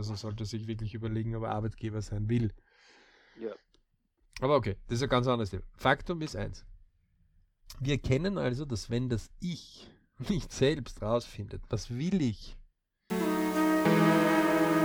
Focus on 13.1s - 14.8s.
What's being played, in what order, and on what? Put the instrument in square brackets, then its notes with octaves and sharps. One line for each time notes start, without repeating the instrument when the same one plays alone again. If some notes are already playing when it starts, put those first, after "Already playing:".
Already playing: [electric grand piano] F#3 A3
[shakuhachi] E4
D#4
D#4
[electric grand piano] E3 G#3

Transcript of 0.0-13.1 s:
sonst sollte er sich wirklich überlegen, ob er Arbeitgeber sein will. Ja. Aber okay, das ist ein ganz anderes Thema. Faktum ist eins. Wir erkennen also, dass wenn das Ich nicht selbst rausfindet, was will ich,